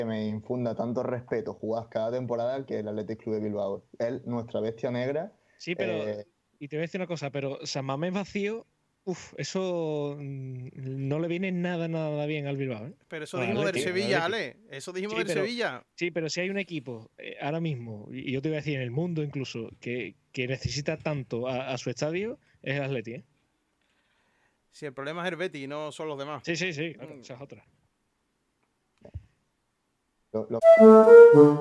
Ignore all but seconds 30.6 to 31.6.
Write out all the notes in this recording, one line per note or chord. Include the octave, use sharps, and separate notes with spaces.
E5
A3
A#4
D3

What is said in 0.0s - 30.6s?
me infunda tanto respeto jugar cada temporada que el Athletic Club de Bilbao. Él, nuestra bestia negra. Sí, pero. Eh, y te voy a decir una cosa, pero San Mamés vacío, uff, eso mm, no le viene nada, nada bien al Bilbao. ¿eh? Pero eso dijimos del Sevilla, Ale. Eso dijimos del Sevilla. Sí, pero si hay un equipo eh, ahora mismo, y yo te voy a decir en el mundo incluso, que, necesita tanto a, su estadio, es el Atleti. ¿eh? Si el problema es el Betty y no son los demás. Sí, sí, sí, mm. esa es otra. Lo,